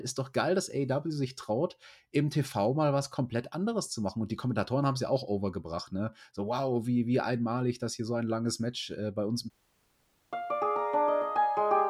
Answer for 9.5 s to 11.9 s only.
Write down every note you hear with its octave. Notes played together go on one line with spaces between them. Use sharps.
F5
D5
G#4
A#5
D4
D#5
D#5
G#5
G#3
G4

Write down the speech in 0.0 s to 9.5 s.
Ist doch geil, dass AEW sich traut, im TV mal was komplett anderes zu machen. Und die Kommentatoren haben es ja auch overgebracht, ne? So, wow, wie, wie einmalig, dass hier so ein langes Match äh, bei uns im